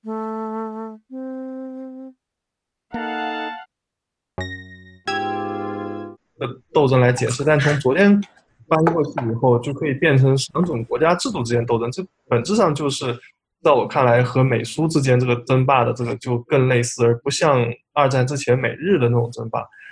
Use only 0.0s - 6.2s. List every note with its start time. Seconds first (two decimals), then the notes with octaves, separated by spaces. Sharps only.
0.04 A3
1.10 C4
2.94 A#3 D#4 A4 F5 F#5 A5
4.38 F#2 A#6
5.07 G#2 B3 F4 G4 E6 G#6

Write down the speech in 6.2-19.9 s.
的斗争来解释，但从昨天搬过去以后，就可以变成两种国家制度之间斗争。这本质上就是，在我看来，和美苏之间这个争霸的这个就更类似，而不像二战之前美日的那种争霸。